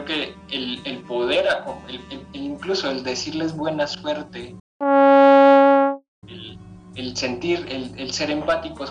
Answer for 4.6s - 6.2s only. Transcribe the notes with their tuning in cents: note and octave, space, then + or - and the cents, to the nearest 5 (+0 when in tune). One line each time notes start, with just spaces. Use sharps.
C#4 -5